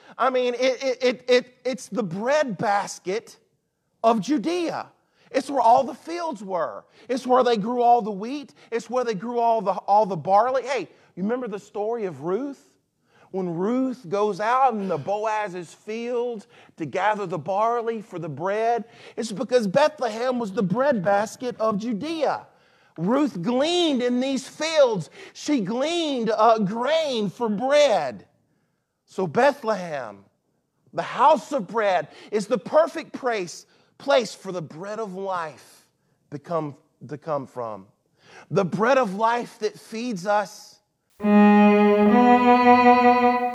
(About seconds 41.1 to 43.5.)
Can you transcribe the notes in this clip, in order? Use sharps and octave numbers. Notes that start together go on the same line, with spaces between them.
G#3
B3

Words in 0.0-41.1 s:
I mean, it, it, it, it, it's the bread basket of Judea. It's where all the fields were. It's where they grew all the wheat. It's where they grew all the, all the barley. Hey, you remember the story of Ruth? When Ruth goes out in the Boaz's fields to gather the barley for the bread, it's because Bethlehem was the bread basket of Judea. Ruth gleaned in these fields. She gleaned uh, grain for bread. So, Bethlehem, the house of bread, is the perfect place, place for the bread of life to come, to come from. The bread of life that feeds us,